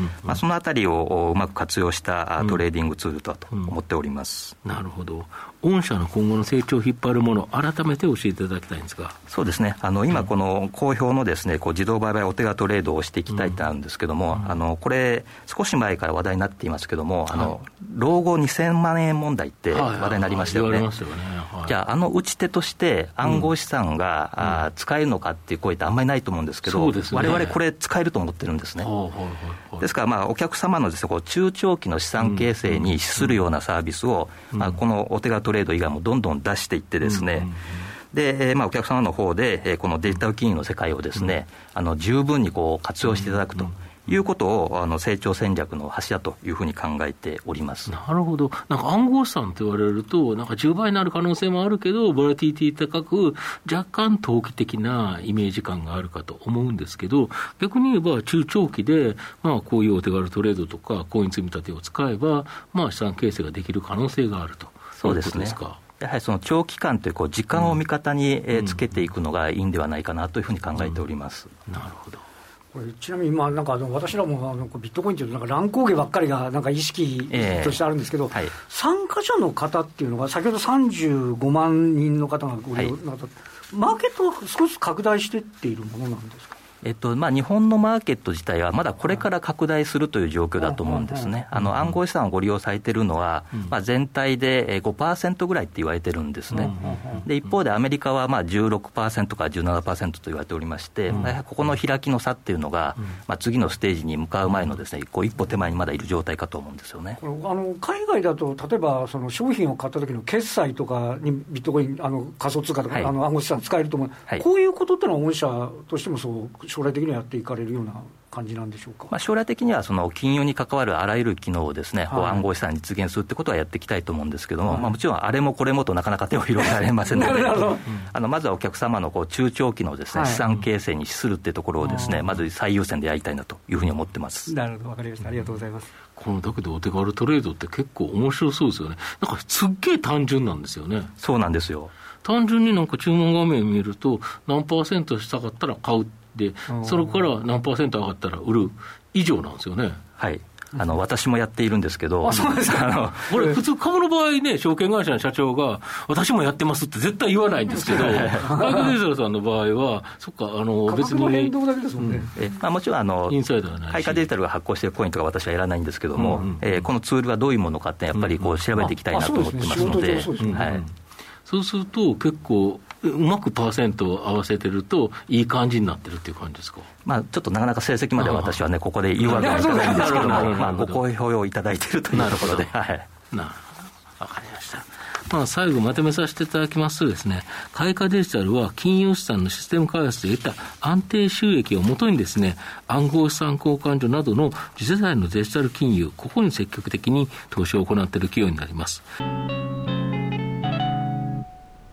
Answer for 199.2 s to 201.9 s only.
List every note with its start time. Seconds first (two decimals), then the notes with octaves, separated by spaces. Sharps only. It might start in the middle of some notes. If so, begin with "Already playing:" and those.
Already playing: C2 C3 F#3 C#4 A4
199.49 C#5
199.86 C3 F#3 A3 C#4 C5
200.13 G#4
200.32 G#4
200.39 A4
200.63 C3 D#3 G#3 C#4 F#5
200.72 E5
200.80 F#5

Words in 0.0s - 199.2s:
まあ、そのあたりをうまく活用したトレーディングツールだと思っております。なるほど。御社の今後の成長を引っ張るもの、改めて教えていただきたいんですがそうですね、あの今、この好評のですねこう自動売買お手軽トレードをしていきたいってあるんですけども、うん、あのこれ、少し前から話題になっていますけども、あの 老後2000万円問題って話題になりましたよね。じゃあ、あの打ち手として暗号資産が、うん、あ使えるのかっていう声ってあんまりないと思うんですけど、われわれこれ、使えると思ってるんですね。ですから、まあ、お客様のです、ね、こう中長期の資産形成に資するようなサービスを、まあ、このお手軽トレード以外もどんどん出していってですね、で、まあ、お客様の方で、このデジタル金融の世界をですね、あの十分にこう活用していただくと。いうことをあの成長戦略の柱というふうに考えておりますなるほど、なんか暗号資産って言われると、なんか10倍になる可能性もあるけど、ボラティティ高く、若干投機的なイメージ感があるかと思うんですけど、逆に言えば中長期で、まあ、こういうお手軽トレードとか、コイン積み立てを使えば、まあ、資産形成ができる可能性があると。そうですね。やはりその長期間というこう時間を味方につけていくのがいいんではないかなというふうに考えております。うんうん、なるほど。これちなみに、まあ、なんか私らもあのビットコインというと、なんか乱高下ばっかりがなんか意識 としてあるんですけど、えーはい、参加者の方っていうのが、先ほど35万人の方がご利用なった、はい、マーケットは少し拡大していっているものなんですか？えっとまあ、日本のマーケット自体はまだこれから拡大するという状況だと思うんですね、あの暗号資産をご利用されているのは、まあ、全体で5%ぐらいって言われてるんですね、で一方でアメリカはまあ16%から17%と言われておりまして、ここの開きの差っていうのが、まあ、次のステージに向かう前のです、ね、こう一歩手前にまだいる状態かと思うんですよね。あの海外だと、例えばその商品を買った時の決済とかにビットコイン、あの仮想通貨とか、はい、あの暗号資産使えると思う、はい、こういうことってのは、御社としてもそう将来的にはやっていかれるような感じなんでしょうか、まあ、将来的にはその金融に関わるあらゆる機能をですね、はい、暗号資産に実現するってことはやっていきたいと思うんですけども、はい、まあ、もちろんあれもこれもとなかなか手を広げられませんので、あのまずはお客様のこう中長期のですね、資産形成に資するっていうところをですね、まず最優先でやりたいなというふうに思ってます。なるほど、わかりました、ありがとうございます。このだけど、お手軽トレードって結構面白そうですよね、なんかすっげえ単純なんですよね。そうなんですよ。単純になんか注文画面見ると、何パーセントしたかったら買うで、それから何パーセント上がったら売る？以上なんですよね。はい。あの私もやっているんですけど、あそうですか？あのこれ、普通、株の場合ね、証券会社の社長が、私もやってますって絶対言わないんですけど、外国デジタルさんの場合は、そっか、あの別に。変動だけですもんね。えまあ、もちろんあの、インサイダー開花デジタルが発行しているコインとか私はやらないんですけども、うんうん、えこのツールはどういうものかって、やっぱりこう調べていきたいなと思ってますので。そうすると、結構、うまくパーセントを合わせてると、いい感じになってるっていう感じですか、まあ、ちょっとなかなか成績までは私はね、ここで言うわけにはいかないんですけども、 まあ、ご好評をいただいているというところで。はい、なるほど。わかりました。まあ、最後まとめさせていただきますとですね、開花デジタルは金融資産のシステム開発で得た安定収益をもとにですね、暗号資産交換所などの次世代のデジタル金融、ここに積極的に投資を行っている企業になります。